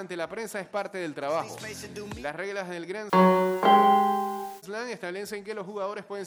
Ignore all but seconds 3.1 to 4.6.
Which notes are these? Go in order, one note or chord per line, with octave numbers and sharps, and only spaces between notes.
F#3
G#3 G4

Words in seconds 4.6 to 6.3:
Slam establecen que los jugadores pueden